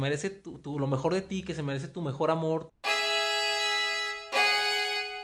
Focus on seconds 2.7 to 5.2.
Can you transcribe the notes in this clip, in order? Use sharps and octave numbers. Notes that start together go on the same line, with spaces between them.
G#4 E5
G#4 F#5